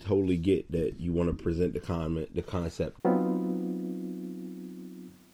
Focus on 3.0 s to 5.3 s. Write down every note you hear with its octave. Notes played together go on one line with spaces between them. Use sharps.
F#3 B3 C4 D#4 F4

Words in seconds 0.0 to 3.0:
totally get that you want to present the comment the concept